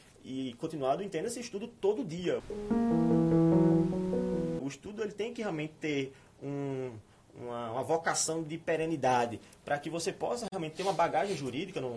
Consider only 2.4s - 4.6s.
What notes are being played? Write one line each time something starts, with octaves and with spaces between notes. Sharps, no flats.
G#3
A#3
E3
E3
E3
F#3
F#3
F#3
B3
E3